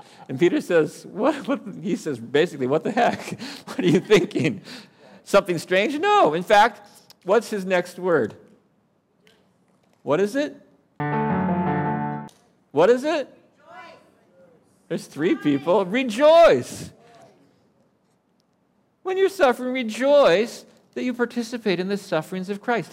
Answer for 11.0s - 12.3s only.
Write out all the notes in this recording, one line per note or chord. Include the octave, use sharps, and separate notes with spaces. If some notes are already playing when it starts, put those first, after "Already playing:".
Already playing: D3
A3
F#2
F3
D3
A3